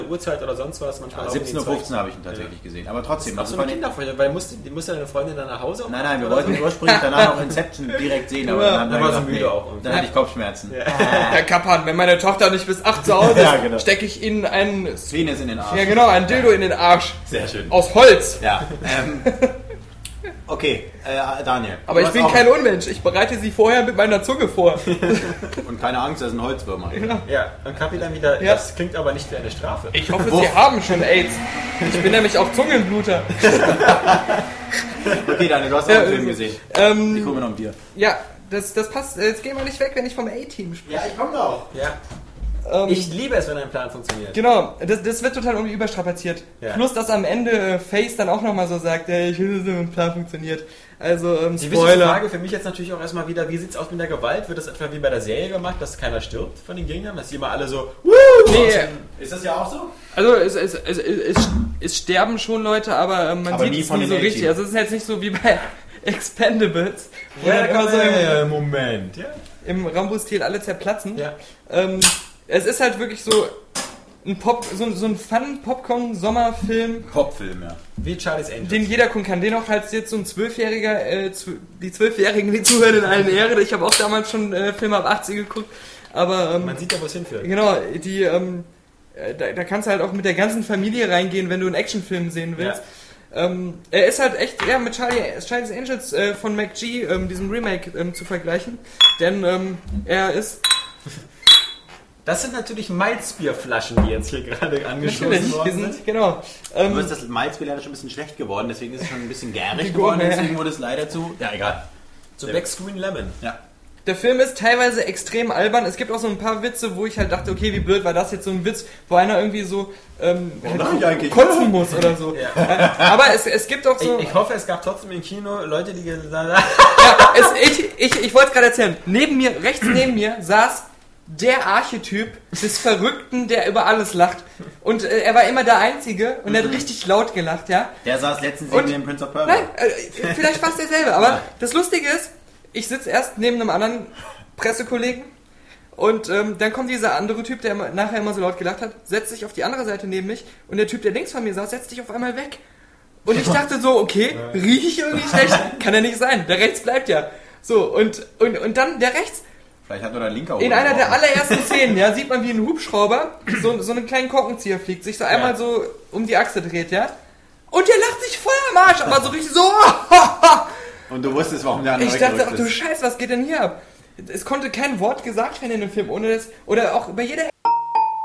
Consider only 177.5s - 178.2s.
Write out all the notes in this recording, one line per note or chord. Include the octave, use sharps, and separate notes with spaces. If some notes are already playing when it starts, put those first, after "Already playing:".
A#5
A5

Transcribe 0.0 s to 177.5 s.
Uhrzeit oder sonst was. Manchmal Ja, laufen die 17.15 Uhr zwei- habe ich ihn tatsächlich gesehen. Aber trotzdem, Auch also so eine Kinderfreunde, weil musste, die musste deine Freundin dann nach Hause? Nein, nein, wir wollten so? ursprünglich danach noch Inception direkt sehen, aber Ja, dann dann war sie gesagt, müde nee, auch. Dann hatte ich Kopfschmerzen. Herr Kappan, wenn meine Tochter nicht bis 8 zu Hause ist, Ja, genau. stecke ich Ihnen einen... Venus in den Arsch. Ja genau, ein Dildo in den Arsch. Sehr schön. Aus Holz. Ja, ähm, okay, äh, Daniel. Aber ich bin kein Unmensch. Ich bereite sie vorher mit meiner Zunge vor. Und keine Angst, das ist ein Holzwürmer. Ja, dann Kapi dann wieder, Ja. das klingt aber nicht wie eine Strafe. Ich hoffe, Sie haben schon AIDS. Ich bin nämlich auch Zungenbluter. Okay, Daniel, du hast auch Ja, einen Film äh, gesehen. Ich Ähm, hole mir noch ein Bier. ja, das, das passt. Jetzt gehen wir nicht weg, wenn ich vom A-Team spreche. Ja, ich komme doch. Ja. Ähm, Ich liebe es, wenn ein Plan funktioniert. Genau, das, das wird total irgendwie überstrapaziert. Ja. Plus, dass am Ende äh, Face dann auch nochmal so sagt, ey, ich will, dass ein Plan funktioniert. Also, ähm, Die wichtigste Spoiler. Frage für mich jetzt natürlich auch erstmal wieder, wie sieht's aus mit der Gewalt? Wird das etwa wie bei der Serie gemacht, dass keiner stirbt von den Gegnern? Dass die immer alle so, Nee, Ist das ja auch so? also es, es, es, es, es sterben schon Leute, aber ähm, man Aber sieht nie es nie so richtig. Also es ist jetzt nicht so wie bei Expendables, wo dann immer so im, Moment. Ja. im Rambo-Stil alle zerplatzen. ja. Ähm, es ist halt wirklich so ein Pop, so, so ein Fun-Popcorn-Sommerfilm, Popfilm, ja. Wie Charlie's Angels. den jeder gucken kann. Den auch halt jetzt so ein Zwölfjähriger, äh, zw- die Zwölfjährigen, die zuhören in allen Ehre. Ich habe auch damals schon äh, Filme ab 18 geguckt. Aber ähm, Man sieht ja, wo es hinführt. genau, die, ähm, äh, da, da kannst du halt auch mit der ganzen Familie reingehen, wenn du einen Actionfilm sehen willst. Ähm, er ist halt echt ja, mit Charlie, Charlie's Angels äh, von McG, ähm, diesem Remake, ähm, zu vergleichen. Denn ähm, er ist Das sind natürlich Malzbierflaschen, die jetzt hier gerade angeschlossen natürlich, worden sind, sind. genau. Ähm, Du hast das Malzbier leider schon ein bisschen schlecht geworden, deswegen ist es schon ein bisschen gärig Geworden, deswegen wurde es leider zu... Ja, egal. So Black Screen Lemon. Ja. Der Film ist teilweise extrem albern. Es gibt auch so ein paar Witze, wo ich halt dachte, okay, wie blöd war das jetzt so ein Witz, wo einer irgendwie so ähm, Warum lach ich eigentlich? kotzen muss oder so. Ja. Aber es, es gibt auch so. Ich, ich hoffe, es gab trotzdem im Kino Leute, die gesagt haben, ja, es, ich ich, ich wollte es gerade erzählen. Neben mir, rechts neben mir, saß der Archetyp des Verrückten, der über alles lacht. Und äh, er war immer der Einzige und er hat richtig laut gelacht, ja. Der saß letztens neben dem Prince of Persia. Nein, äh, vielleicht fast derselbe. Aber das Lustige ist, ich sitze erst neben einem anderen Pressekollegen und ähm, dann kommt dieser andere Typ, der immer, nachher immer so laut gelacht hat, setzt sich auf die andere Seite neben mich und der Typ, der links von mir saß, setzt sich auf einmal weg. Und ich dachte so, okay, riech ich irgendwie schlecht? Kann ja nicht sein. Der rechts bleibt ja. So, und, und, und dann der rechts, Vielleicht hat nur dein linker in einer der allerersten Szenen, ja, sieht man, wie ein Hubschrauber so, so einen kleinen Korkenzieher fliegt, sich so einmal Ja. so um die Achse dreht, ja. Und der lacht sich voll am Arsch, aber so richtig so. Und du wusstest, warum der andere Ich dachte, ach du. Scheiß, was geht denn hier ab? es konnte kein Wort gesagt werden in dem Film, ohne das, oder auch bei jeder